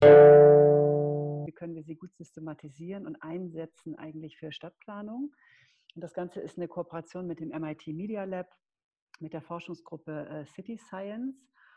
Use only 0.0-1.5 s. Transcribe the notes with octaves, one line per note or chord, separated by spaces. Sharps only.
D3 F3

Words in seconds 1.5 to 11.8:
Wie können wir sie gut systematisieren und einsetzen eigentlich für Stadtplanung? Und das Ganze ist eine Kooperation mit dem MIT Media Lab, mit der Forschungsgruppe äh, City Science.